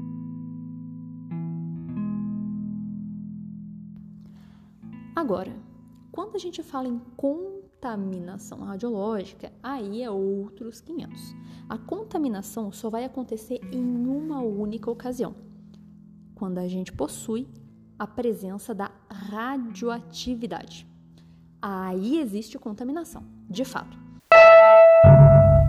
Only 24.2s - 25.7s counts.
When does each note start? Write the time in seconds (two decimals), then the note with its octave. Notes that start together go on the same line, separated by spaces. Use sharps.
24.32 E5 A5 E6
25.04 G1 C#2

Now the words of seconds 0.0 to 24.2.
Agora, quando a gente fala em contaminação radiológica, aí é outros 500. A contaminação só vai acontecer em uma única ocasião, quando a gente possui a presença da radioatividade. Aí existe contaminação, de fato.